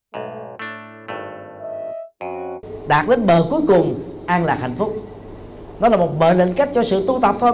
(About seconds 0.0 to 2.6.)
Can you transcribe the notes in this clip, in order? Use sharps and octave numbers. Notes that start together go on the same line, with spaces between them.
B1 G#2 A3
A2 A3 D4
G#1 G2 A3
D#5 E5
F2 C#4 F#4